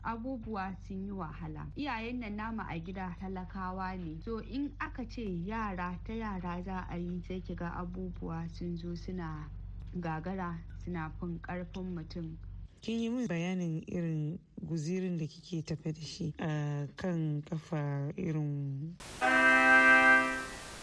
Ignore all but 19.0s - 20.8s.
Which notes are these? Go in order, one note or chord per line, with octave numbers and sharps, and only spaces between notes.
C4 E4 G4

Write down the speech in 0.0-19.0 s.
Abubuwa sun yi wahala. Iyayen nan nama a gida talakawa ne. So in aka ce yara ta yara za a yi sai kiga abubuwa sun zo suna gagara suna fin ƙarfin mutum. Kin yi min bayanin irin guzirin da kike tafe da shi a kan kafa irin